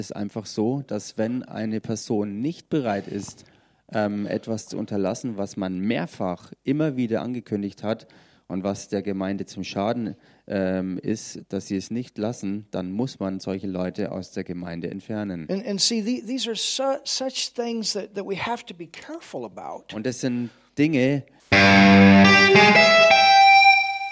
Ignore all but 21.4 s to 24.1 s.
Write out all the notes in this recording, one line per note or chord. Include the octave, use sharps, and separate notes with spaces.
G2
G4
G#3
E5
G5